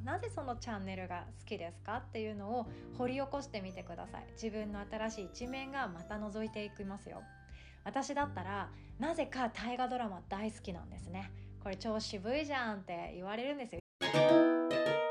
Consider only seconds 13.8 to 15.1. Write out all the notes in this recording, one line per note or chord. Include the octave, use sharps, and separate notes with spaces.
F#5 G#5 A#5 C6
B3 D#4 G5 D6
E4
D#5 A5
A#4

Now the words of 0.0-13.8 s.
なぜそのチャンネルが好きですか？っていうのを掘り起こしてみてください自分の新しい一面がまた覗いていきますよ私だったらなぜか大河ドラマ大好きなんですね。これ超渋いじゃんって言われるんですよ。